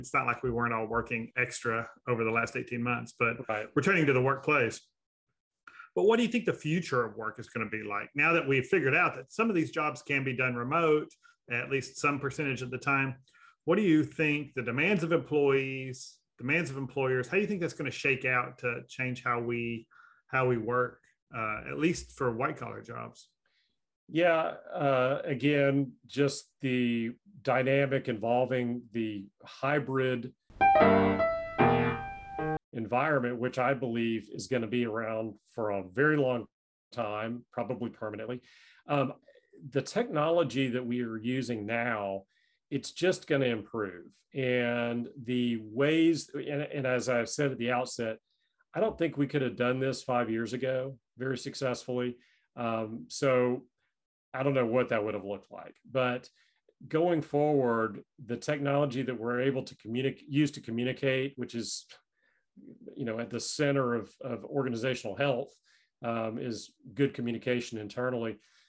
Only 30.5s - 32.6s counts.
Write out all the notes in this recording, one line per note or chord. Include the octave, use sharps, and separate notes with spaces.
G5
D#5
G1 G2 G3 A#3 E5
E5
E2 B2 A#3 G5
D#3